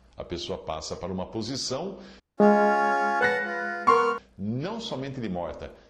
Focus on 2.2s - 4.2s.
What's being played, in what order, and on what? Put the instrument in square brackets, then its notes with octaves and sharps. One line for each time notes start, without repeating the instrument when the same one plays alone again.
[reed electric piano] G#3 [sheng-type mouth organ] C#4 F4 C#5
[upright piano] B4 F#6 A#6 [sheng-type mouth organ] F#5 A5
[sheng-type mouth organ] F4
[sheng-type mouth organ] B3 F6 [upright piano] A#4 C6 C#6